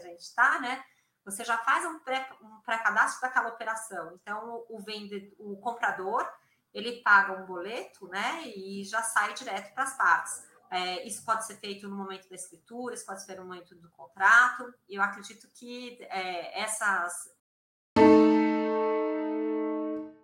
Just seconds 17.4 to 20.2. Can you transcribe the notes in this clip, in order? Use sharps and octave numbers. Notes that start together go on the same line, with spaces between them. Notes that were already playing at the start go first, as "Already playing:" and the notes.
A3 D#4 A4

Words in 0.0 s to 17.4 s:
gente está, né? Você já faz um pré-cadastro um pré daquela operação. Então, o, vendedor, o comprador, ele paga um boleto, né? E já sai direto para as partes. É, isso pode ser feito no momento da escritura, isso pode ser no momento do contrato. E eu acredito que é, essas,